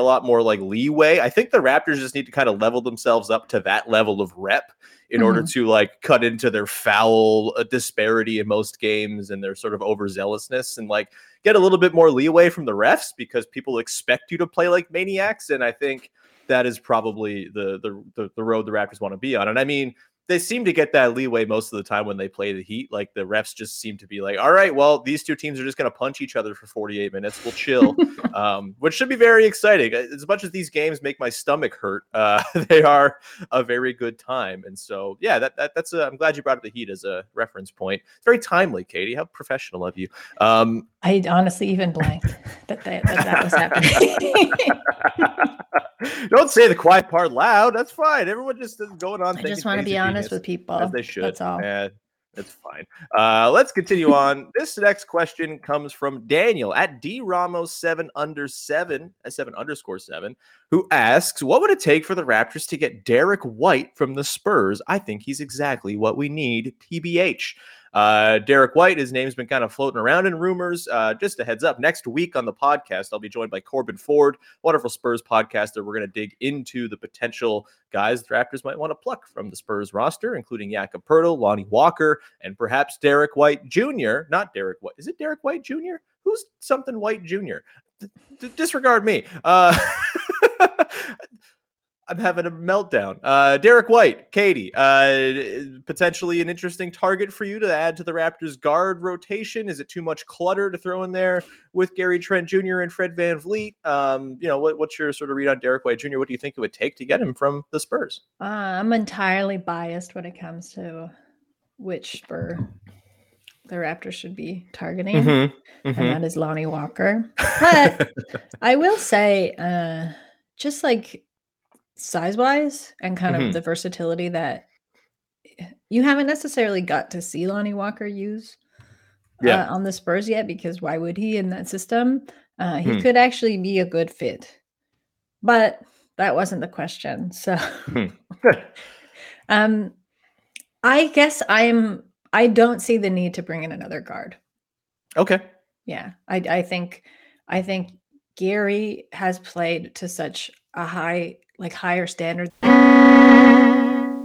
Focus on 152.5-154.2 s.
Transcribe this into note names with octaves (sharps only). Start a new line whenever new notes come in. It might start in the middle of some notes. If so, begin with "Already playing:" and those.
B3 C#4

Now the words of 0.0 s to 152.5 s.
a lot more like leeway. I think the Raptors just need to kind of level themselves up to that level of rep in mm-hmm. order to like cut into their foul uh, disparity in most games and their sort of overzealousness and like get a little bit more leeway from the refs because people expect you to play like maniacs, and I think that is probably the the the, the road the Raptors want to be on. And I mean, they seem to get that leeway most of the time when they play the Heat. Like the refs just seem to be like, all right, well, these two teams are just going to punch each other for 48 minutes. We'll chill, um, which should be very exciting. As much as these games make my stomach hurt, uh, they are a very good time. And so, yeah, that, that that's I'm glad you brought up the Heat as a reference point. It's very timely, Katie. How professional of you. Um, I honestly even blanked that, that, that, that was happening. Don't say the quiet part loud. That's fine. Everyone just is going on. I just want to be honest with people. As they should. That's all. Yeah, it's fine. Uh, let's continue on. this next question comes from Daniel at D Ramos seven under seven, uh, seven underscore seven, who asks, "What would it take for the Raptors to get Derrick White from the Spurs? I think he's exactly what we need. TBH." Uh, Derrick White, his name's been kind of floating around in rumors. Uh, just a heads up, next week on the podcast, I'll be joined by Corbin Ford, wonderful Spurs podcaster. We're going to dig into the potential guys the Raptors might want to pluck from the Spurs roster, including Jakob Poeltl, Lonnie Walker, and perhaps Derrick White Jr. Not Derrick White. Is it Derrick White Jr.? Who's something White Jr.? D- disregard me. Uh, I'm having a meltdown. Uh, Derrick White, Katie, uh, potentially an interesting target for you to add to the Raptors guard rotation. Is it too much clutter to throw in there with Gary Trent Jr. and Fred VanVleet? Um, you know, what, what's your sort of read on Derrick White Jr.? What do you think it would take to get him from the Spurs? Uh, I'm entirely biased when it comes to which Spur the Raptors should be targeting, mm-hmm. Mm-hmm. and that is Lonnie Walker. But I will say, uh, just like size wise and kind mm-hmm. of the versatility that you haven't necessarily got to see Lonnie Walker use yeah. uh, on the Spurs yet because why would he in that system? Uh, he hmm. could actually be a good fit, but that wasn't the question. So, hmm. um, I guess I'm. I don't see the need to bring in another guard. Okay. Yeah, I, I think, I think Gary has played to such a high like higher standard